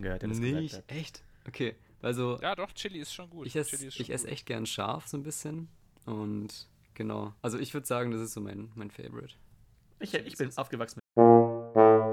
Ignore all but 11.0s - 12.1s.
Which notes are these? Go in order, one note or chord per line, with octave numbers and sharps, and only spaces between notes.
A#2
A2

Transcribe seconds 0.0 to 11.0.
gehört, der das nicht, gesagt hat. echt, okay, also Ja, doch, Chili ist schon gut. ich esse ich gut. echt gern scharf so ein bisschen und genau, also ich würde sagen, das ist so mein mein Favorite Ich, ich bin aufgewachsen